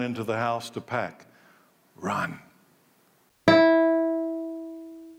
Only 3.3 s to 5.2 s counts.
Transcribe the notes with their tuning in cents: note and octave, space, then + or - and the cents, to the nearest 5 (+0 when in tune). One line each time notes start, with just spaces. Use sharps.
E4 -10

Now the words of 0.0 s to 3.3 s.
into the house to pack. Run.